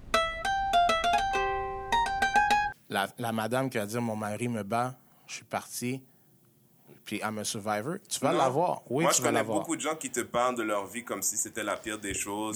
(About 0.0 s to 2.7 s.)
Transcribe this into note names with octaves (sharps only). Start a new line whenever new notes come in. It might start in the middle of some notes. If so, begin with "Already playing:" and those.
E5
G5
F5
E5
F5
G#5
G5
G4 C5
A#5
G5
G5
G#5
G#5